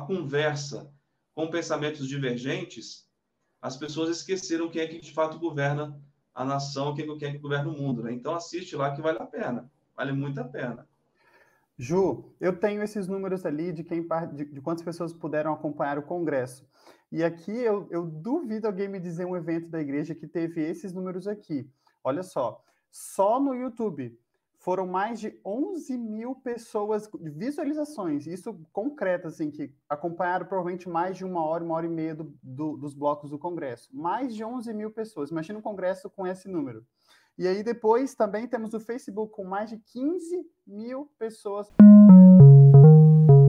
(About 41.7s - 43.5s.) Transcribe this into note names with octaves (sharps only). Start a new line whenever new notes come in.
G#3
F#3
C#3
C#3
D#3
C#3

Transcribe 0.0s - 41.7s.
conversa com pensamentos divergentes, as pessoas esqueceram quem é que de fato governa a nação, quem, quem é que governa o mundo. Né? Então assiste lá que vale a pena. Vale muito a pena. Ju, eu tenho esses números ali de quem de, de quantas pessoas puderam acompanhar o congresso. E aqui eu, eu duvido alguém me dizer um evento da igreja que teve esses números aqui. Olha só, só no YouTube foram mais de 11 mil pessoas, visualizações, isso concreto, assim, que acompanharam provavelmente mais de uma hora, uma hora e meia do, do, dos blocos do Congresso. Mais de 11 mil pessoas. Imagina um Congresso com esse número. E aí depois também temos o Facebook com mais de 15 mil pessoas